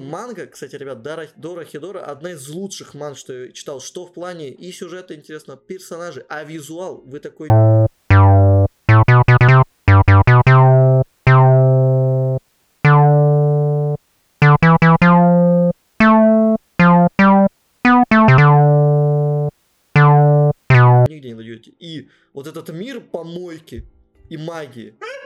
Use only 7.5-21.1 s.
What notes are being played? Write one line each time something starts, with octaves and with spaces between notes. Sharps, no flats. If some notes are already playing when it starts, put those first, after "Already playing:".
Already playing: A2
G2
A2
B2
B2
B2
C3
G2
G2
B2
C3
C3
D3
D3
E3
E3
F3
A3
F3
G3
B3
A3
C3
D3
D3
C3
B2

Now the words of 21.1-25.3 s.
нигде не найдете. И вот этот мир помойки и магии.